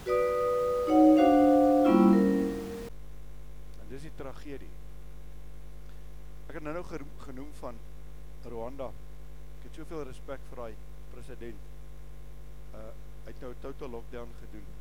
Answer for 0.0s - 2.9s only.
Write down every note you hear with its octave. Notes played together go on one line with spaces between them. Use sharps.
F#4 B4 D5 D#6
D#4 C#5 F#5
D4 F#4 C5 F5 F#5
G3 A#3 B3 C#4 E4 F4
A#4